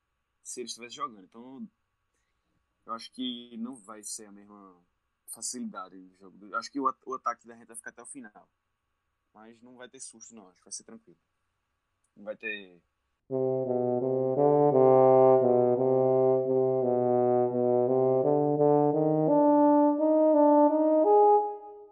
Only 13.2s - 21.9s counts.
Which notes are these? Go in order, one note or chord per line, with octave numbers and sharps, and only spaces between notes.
C3
B2
C3
D3
C3
B2
C3
C3
B2
B2
C3
D3
D3
D#3
D4
D#4
D4
D#4
G#4